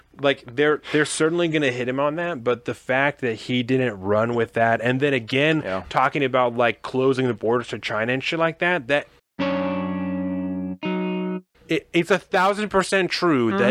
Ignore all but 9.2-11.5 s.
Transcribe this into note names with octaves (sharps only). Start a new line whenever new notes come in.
F#2 C#4 D4 A#4 C#5
F#3 D#4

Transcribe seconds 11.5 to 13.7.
It, it's a thousand percent true Mm-hmm.